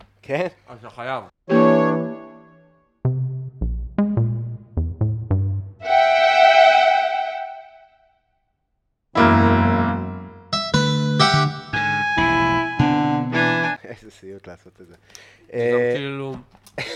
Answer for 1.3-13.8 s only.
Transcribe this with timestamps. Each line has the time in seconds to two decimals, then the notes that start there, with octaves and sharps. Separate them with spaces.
1.50 E3 A#3 D4 G4 A4 C#5 C#6
3.05 C3
3.61 A#1
3.98 G#3
4.17 A#2
4.77 E2
5.01 A2
5.31 G2
5.84 E5 F#5 G5
9.15 E1 F#2 A#3 E4
10.53 E5
10.74 D3 A3 B4
11.20 G4 E5 F#5
11.34 D3
11.73 G#2 D3 G#5
12.17 E1 A#1 C3 E4
12.79 B2 D3 B3 C4
13.32 E3 D4 G#5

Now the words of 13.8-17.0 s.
איזה סיוט לעשות את זה. זה אה, גם כאילו...